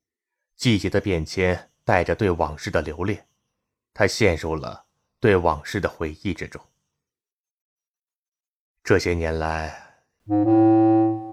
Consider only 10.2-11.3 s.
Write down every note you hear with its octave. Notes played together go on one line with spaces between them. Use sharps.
G#2
A2